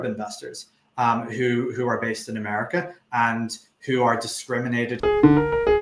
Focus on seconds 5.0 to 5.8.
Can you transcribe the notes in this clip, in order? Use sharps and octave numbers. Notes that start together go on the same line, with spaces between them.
G#4
D3
A#4
A#4
G#4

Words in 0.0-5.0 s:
investors um, who who are based in America and who are discriminated